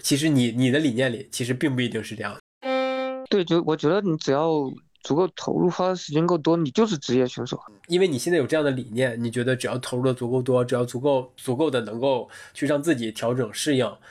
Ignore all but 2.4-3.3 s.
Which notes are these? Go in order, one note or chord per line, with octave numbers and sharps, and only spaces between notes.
C4